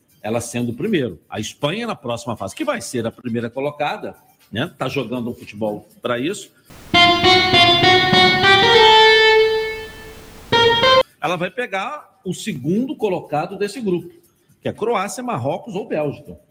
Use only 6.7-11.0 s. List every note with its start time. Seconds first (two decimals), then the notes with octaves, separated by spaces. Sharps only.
6.95 F4
7.24 F#4
7.54 F4
7.83 F#4
8.13 F#4
8.44 G4
8.63 A#4
8.74 A4
10.53 A#4
10.83 C5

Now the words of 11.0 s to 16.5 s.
Ela vai pegar o segundo colocado desse grupo, que é Croácia, Marrocos ou Bélgica.